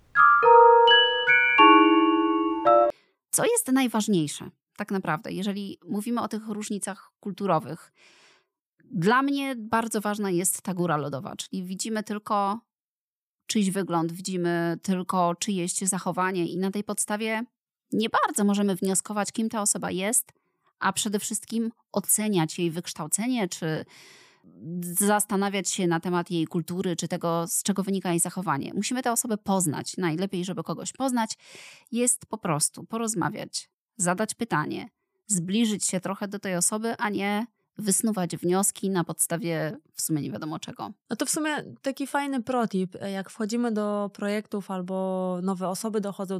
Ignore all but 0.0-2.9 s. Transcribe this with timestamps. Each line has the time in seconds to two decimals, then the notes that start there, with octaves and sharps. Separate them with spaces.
0.15 D6 D#6 F6 G#6
0.43 A#4 B4 A#5
0.87 G#6 F#7
1.27 F#6 G#6 C#7 D7
1.58 D#4 E4 G#4 A5 C#6 F7
2.64 F4 D5 F5 E6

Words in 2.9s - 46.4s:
Co jest najważniejsze, tak naprawdę, jeżeli mówimy o tych różnicach kulturowych? Dla mnie bardzo ważna jest ta góra lodowa, czyli widzimy tylko czyjś wygląd, widzimy tylko czyjeś zachowanie i na tej podstawie nie bardzo możemy wnioskować, kim ta osoba jest, a przede wszystkim oceniać jej wykształcenie, czy zastanawiać się na temat jej kultury, czy tego, z czego wynika jej zachowanie. Musimy tę osobę poznać. Najlepiej, żeby kogoś poznać, jest po prostu porozmawiać, zadać pytanie, zbliżyć się trochę do tej osoby, a nie wysnuwać wnioski na podstawie w sumie nie wiadomo czego. No to w sumie taki fajny protip, jak wchodzimy do projektów albo nowe osoby dochodzą